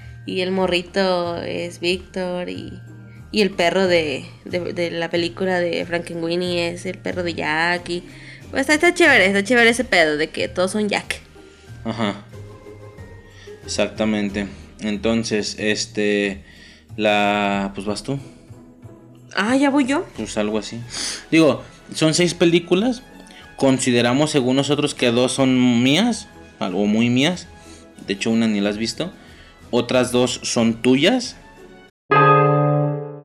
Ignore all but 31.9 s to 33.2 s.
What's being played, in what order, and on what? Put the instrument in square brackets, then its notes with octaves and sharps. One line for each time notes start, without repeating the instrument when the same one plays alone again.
[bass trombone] D3 [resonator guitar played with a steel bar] G#4 C5 A5